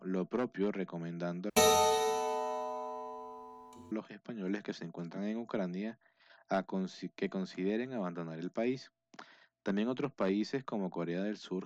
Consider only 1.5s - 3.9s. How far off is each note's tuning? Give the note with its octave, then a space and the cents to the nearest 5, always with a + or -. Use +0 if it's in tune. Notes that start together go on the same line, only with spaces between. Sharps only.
B3 +15 A4 +0 D#5 +0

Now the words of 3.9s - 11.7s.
a los españoles que se encuentran en Ucrania a que consideren abandonar el país. También otros países como Corea del Sur,